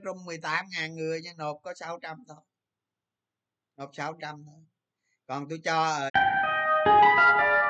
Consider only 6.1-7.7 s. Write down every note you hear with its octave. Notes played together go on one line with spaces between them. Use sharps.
G5
D#5
G#4
B5
F5
D5